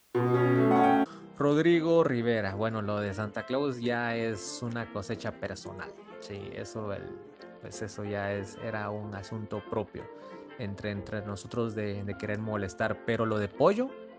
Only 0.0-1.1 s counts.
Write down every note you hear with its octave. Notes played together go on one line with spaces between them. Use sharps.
B2
C#4
A3
C#4 F#5
G5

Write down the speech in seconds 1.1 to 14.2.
Rodrigo Rivera, bueno, lo de Santa Claus ya es una cosecha personal, sí, eso, pues eso ya es, era un asunto propio entre, entre nosotros de, querer molestar, pero lo de pollo,